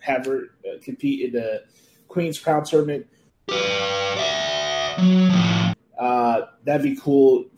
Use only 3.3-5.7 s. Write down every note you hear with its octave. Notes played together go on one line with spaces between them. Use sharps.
G4 B4
D5 E5
F#3
A2 F3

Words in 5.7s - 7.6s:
Uh, that'd be cool.